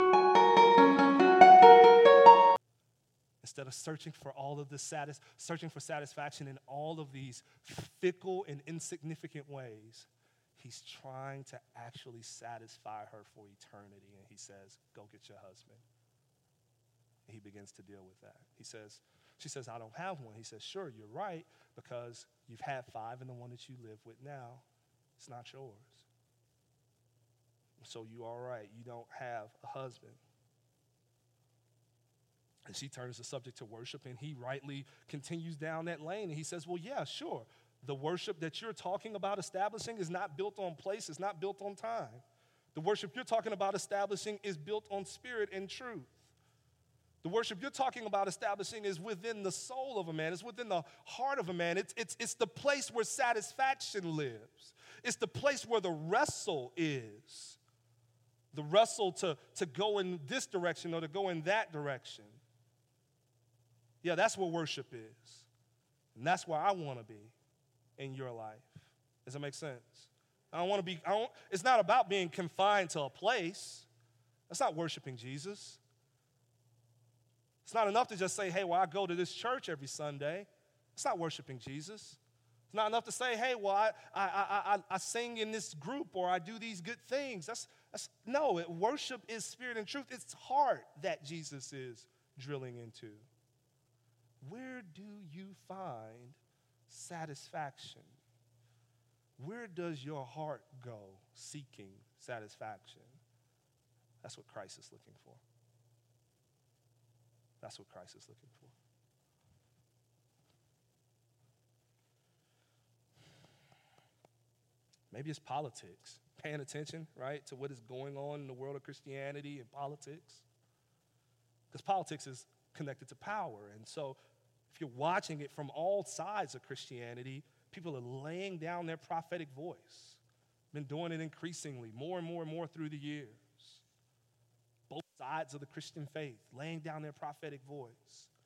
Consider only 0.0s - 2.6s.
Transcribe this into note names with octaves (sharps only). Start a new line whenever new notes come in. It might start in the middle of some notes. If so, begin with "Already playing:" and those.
Already playing: F#4
G#5
A#4
A#4
C#4
C#4
F#4
F#5
A#4
A#4
C#5
A#5